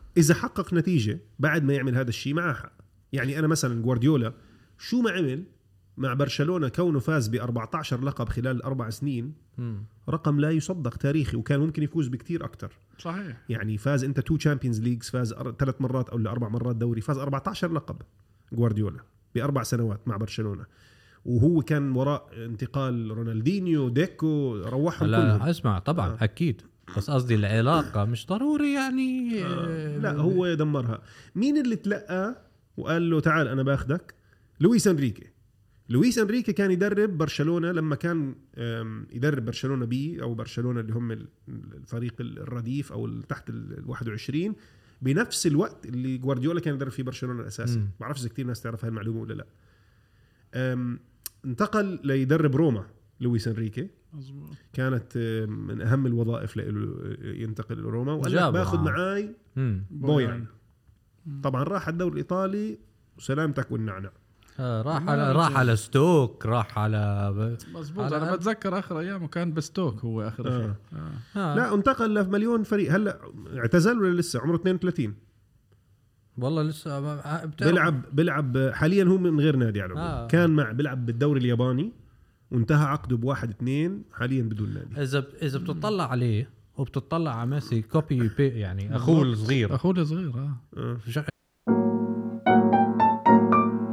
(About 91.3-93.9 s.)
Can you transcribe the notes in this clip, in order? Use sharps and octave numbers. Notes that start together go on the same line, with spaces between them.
A2 F#3 A#3
A2 F#3 A#3 F#5
G5
A5
A2 F#3 A#3 A#5
D6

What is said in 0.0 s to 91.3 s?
إذا حقق نتيجة بعد ما يعمل هذا الشيء معه حق يعني أنا مثلا جوارديولا شو ما عمل مع برشلونة كونه فاز ب 14 لقب خلال أربع سنين. رقم لا يصدق تاريخي وكان ممكن يفوز بكتير أكثر صحيح. يعني فاز أنت two Champions Leagues فاز ثلاث مرات أو أربع مرات دوري فاز 14 لقب جوارديولا بأربع سنوات مع برشلونة. وهو كان وراء انتقال رونالدينيو ديكو روحهم لا كلهم. لا اسمع طبعا آه. أكيد. بس قصدي العلاقة مش ضروري يعني آه. لا هو دمرها مين اللي تلقى وقال له تعال أنا باخدك؟ لويس أنريكي. لويس أنريكي كان يدرب برشلونة لما كان يدرب برشلونة بي أو برشلونة اللي هم ال- الفريق الرديف أو تحت ال 21 بنفس الوقت اللي جوارديولا كان يدرب فيه برشلونة الأساسي. مم. بعرفش إذا كثير ناس تعرف هاي المعلومه ولا لأ. انتقل ليدرب روما لويس أنريكي. مظبوط. كانت من أهم الوظائف له ينتقل لروما وقال لك بآخذ. معاي. بويان. طبعا راح على الدوري الإيطالي وسلامتك والنعنع آه راح على. راح على ستوك راح على مظبوط على- أنا بتذكر آخر ايامه كان بستوك هو آخر آه. شيء آه. آه. لا انتقل لمليون فريق هلا اعتزل ولا لسه عمره 32 والله لسه بتعرف- بيلعب بيلعب حاليا هو من غير نادي على العموم. آه. كان مع بيلعب بالدوري الياباني وانتهى عقده بواحد اثنين حاليا بدون نادي إذا إذا بتطلع عليه وبتطلع على ميسي copy p- يعني أخوه الصغير. أخوه الصغير آه. آه.